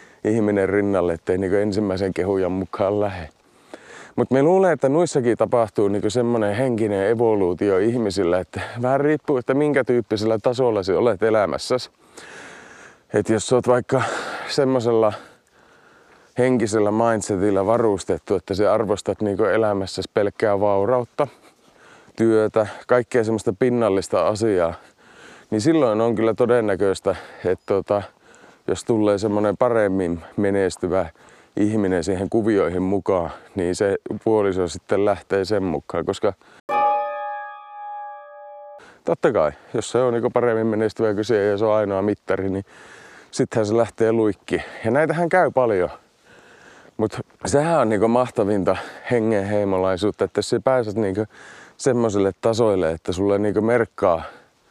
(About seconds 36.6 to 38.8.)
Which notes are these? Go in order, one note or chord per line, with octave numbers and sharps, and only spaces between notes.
D5 G#5 D#6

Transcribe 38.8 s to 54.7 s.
totta kai, jos se on niin paremmin menestyvä kyse ja se on ainoa mittari, niin sittenhän se lähtee luikki. Ja näitähän käy paljon. Mutta sehän on niinku mahtavinta hengenheimolaisuutta, että jos sä pääset niinku semmoiselle tasoille, että sulle niinku merkkaa